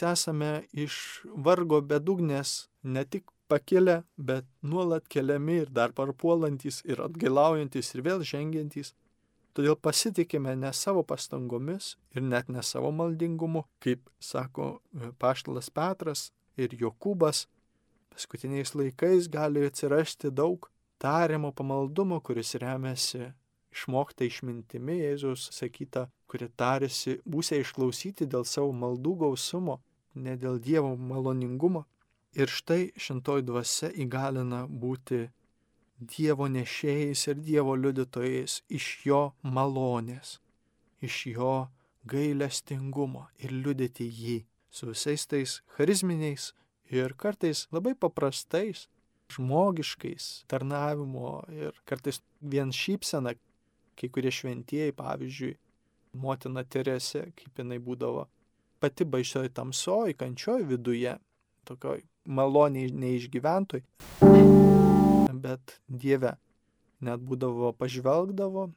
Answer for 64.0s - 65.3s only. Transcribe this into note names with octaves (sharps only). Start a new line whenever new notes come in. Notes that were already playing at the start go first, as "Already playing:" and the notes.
D2 D3 G3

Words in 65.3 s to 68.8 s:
bet Dieve. Net būdavo pažvelgdavo,